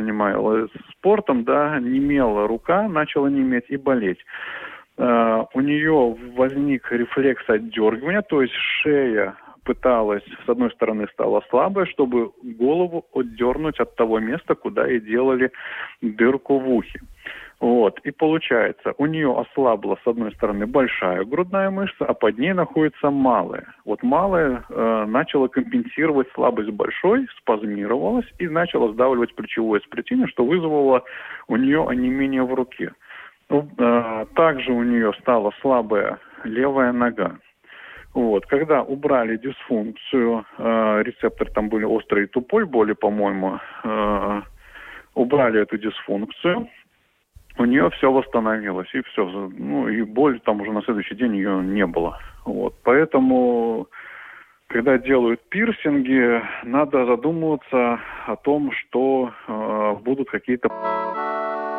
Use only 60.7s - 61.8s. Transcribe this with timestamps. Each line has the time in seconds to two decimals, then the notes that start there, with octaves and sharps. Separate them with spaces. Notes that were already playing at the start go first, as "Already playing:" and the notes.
Already playing: F#3 A3 E4
60.83 E5
61.13 A3 D4 F#4 E5